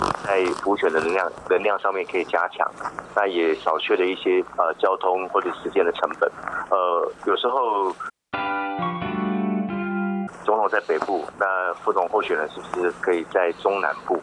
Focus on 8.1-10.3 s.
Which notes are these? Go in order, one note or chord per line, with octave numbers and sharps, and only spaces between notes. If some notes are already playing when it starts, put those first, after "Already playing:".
D4 G4 B4 F5
F3 C#6
G3 A3 D4 F4 F#4
G3 F4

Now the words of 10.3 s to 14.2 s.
总统在北部，那副总候选人是不是可以在中南部？